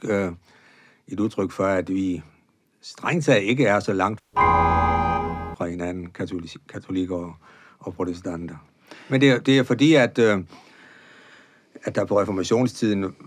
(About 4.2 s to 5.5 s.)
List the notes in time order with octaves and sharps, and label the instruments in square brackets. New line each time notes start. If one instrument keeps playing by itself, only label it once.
[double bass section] F1 E2 [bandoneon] A#2 G#4 G5 [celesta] B5 C6 C7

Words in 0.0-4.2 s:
øh, et udtryk for, at vi strengt taget ikke er så langt